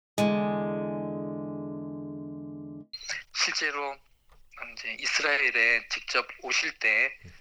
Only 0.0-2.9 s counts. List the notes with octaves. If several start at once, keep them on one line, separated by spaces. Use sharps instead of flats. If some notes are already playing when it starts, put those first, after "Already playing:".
E2 D3 G#3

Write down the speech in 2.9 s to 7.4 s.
실제로 이제 이스라엘에 직접 오실 때